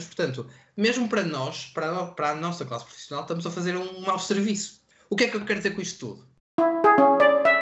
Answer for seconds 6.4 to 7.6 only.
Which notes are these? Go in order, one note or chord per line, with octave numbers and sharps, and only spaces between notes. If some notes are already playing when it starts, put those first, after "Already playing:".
E4
G#4
C#4
D5
E5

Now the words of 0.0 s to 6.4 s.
Portanto, mesmo para nós, para, para a nossa classe profissional, estamos a fazer um mau serviço. O que é que eu quero dizer com isto tudo?